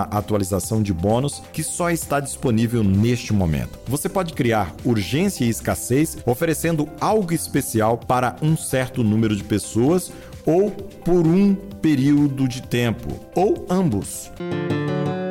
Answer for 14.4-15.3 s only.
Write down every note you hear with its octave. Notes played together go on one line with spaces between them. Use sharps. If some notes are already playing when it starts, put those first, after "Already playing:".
Already playing: F3
D3
D3
F#3
F#3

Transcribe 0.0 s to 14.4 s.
atualização de bônus que só está disponível neste momento. Você pode criar urgência e escassez oferecendo algo especial para um certo número de pessoas ou por um período de tempo, ou ambos.